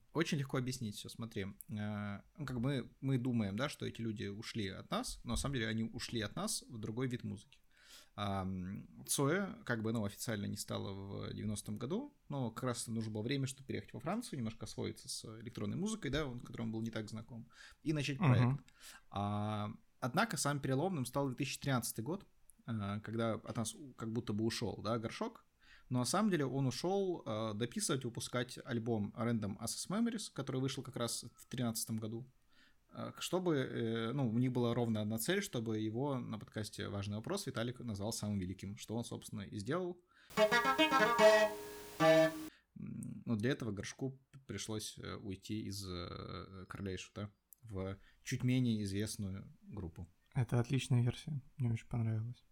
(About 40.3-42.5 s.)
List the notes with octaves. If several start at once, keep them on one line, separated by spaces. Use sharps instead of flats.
G#3
A#3
C4
D#4
C4
G#3
A#3
G#3
D#3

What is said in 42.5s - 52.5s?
Но для этого Горшку пришлось э, уйти из «Короля и Шута» в чуть менее известную группу. Это отличная версия, мне очень понравилось.